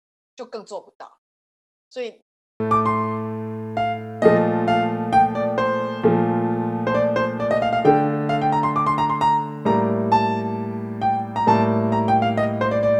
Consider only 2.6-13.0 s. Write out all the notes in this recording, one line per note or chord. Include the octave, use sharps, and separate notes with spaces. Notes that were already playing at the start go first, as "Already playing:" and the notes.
Already playing: A2 A3
D6
C6
F5
A#2 F3 A3 D#5
F5
G5
D5
C5
A#2 F3 A3
C5
D5
C5
D5
D#5
F5
F5
D3 A3 G5
F5
G5
A#5
C6
D6
C6
A#5
C6
A#5
A2 G3 A#3 A#5
A5
G5
A#5
A2 G3 A#3 A5
A#5
G5
F5
D#5
C5
D5
D5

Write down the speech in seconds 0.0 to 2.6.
就更做不到。所以